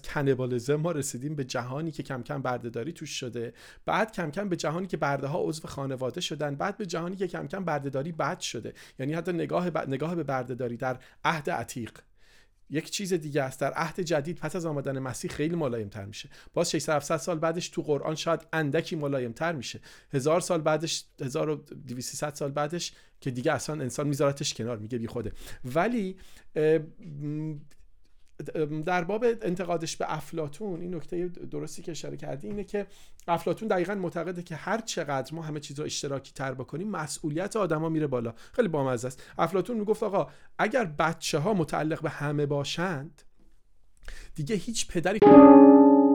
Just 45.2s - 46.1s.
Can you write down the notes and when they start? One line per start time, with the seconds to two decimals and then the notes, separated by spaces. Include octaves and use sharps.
45.22 G#4
45.27 D4
45.31 C#4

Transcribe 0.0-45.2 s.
کنبالزم ما رسیدیم به جهانی که کم کم بردهداری توش شده. بعد کم کم به جهانی که برده ها عضو خانواده شدن. بعد به جهانی که کم کم بردهداری بد شده. یعنی حتی نگاه, ب... نگاه به بردهداری در عهد عتیق. یک چیز دیگه است. در عهد جدید پس از آمدن مسیح خیلی ملایم تر میشه. باز 600 700 سال بعدش تو قرآن شاید اندکی ملایم تر میشه. هزار سال بعدش 1200 سال بعدش که دیگه اصلا انسان میذارتش کنار میگه بی خوده. ولی در باب انتقادش به افلاتون این نکته درستی که اشاره کردی اینه که افلاتون دقیقا معتقده که هر چقدر ما همه چیز رو اشتراکی تر بکنیم مسئولیت آدما میره بالا. خیلی بامزه است. افلاتون می‌گفت آقا اگر بچه ها متعلق به همه باشند دیگه هیچ پدری